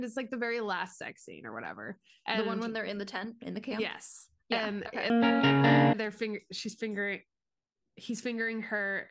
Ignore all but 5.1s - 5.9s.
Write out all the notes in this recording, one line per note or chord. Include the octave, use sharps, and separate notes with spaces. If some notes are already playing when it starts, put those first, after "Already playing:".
Already playing: A#3
C#4 A#4
C#3 A#4
A#3 D4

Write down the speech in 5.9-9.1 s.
they're finger. She's fingering. He's fingering her.